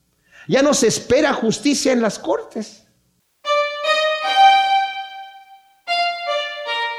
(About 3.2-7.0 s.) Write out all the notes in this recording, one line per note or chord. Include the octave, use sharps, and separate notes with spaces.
D5
D#5
G5
F5
D5
A#4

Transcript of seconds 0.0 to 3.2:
Ya no se espera justicia en las cortes.